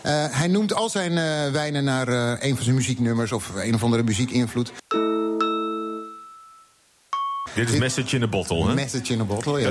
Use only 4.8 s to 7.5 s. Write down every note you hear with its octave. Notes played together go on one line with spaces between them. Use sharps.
A3 E4 A4 E6
E6
C#6